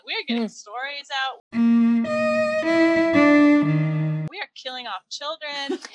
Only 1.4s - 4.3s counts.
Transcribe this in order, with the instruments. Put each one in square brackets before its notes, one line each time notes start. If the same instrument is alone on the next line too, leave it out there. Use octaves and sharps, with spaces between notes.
[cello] A#3
D#5
E4
D4
D#3